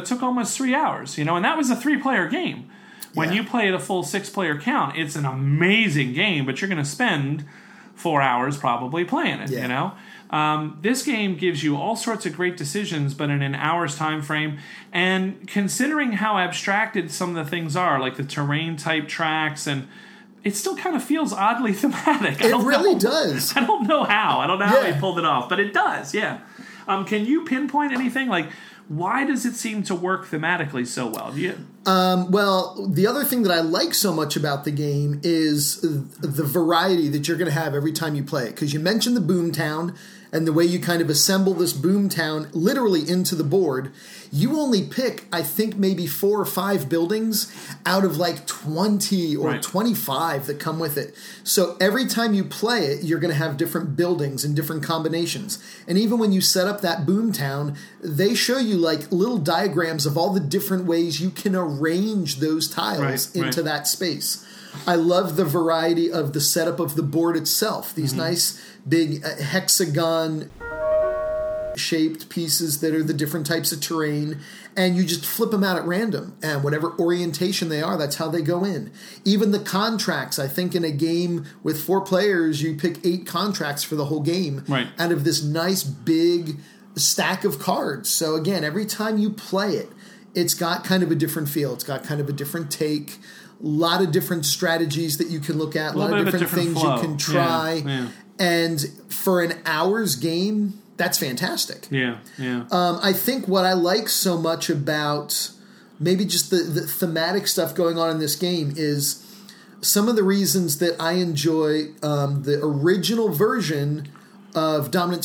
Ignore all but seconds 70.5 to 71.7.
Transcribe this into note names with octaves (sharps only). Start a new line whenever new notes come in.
A#4
D#4
C#5
D#5
F#4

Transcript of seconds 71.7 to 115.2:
shaped pieces that are the different types of terrain and you just flip them out at random and whatever orientation they are that's how they go in. Even the contracts i think in a game with four players you pick eight contracts for the whole game Right. out of this nice big stack of cards. So again every time you play it it's got kind of a different feel. It's got kind of a different take a lot of different strategies that you can look at a lot of bit of different, different things flow. you can try Yeah, yeah. and for an hour's game that's fantastic yeah, yeah. um, I think what I like so much about maybe just the, the thematic stuff going on in this game is some of the reasons that I enjoy um, the original version of Dominant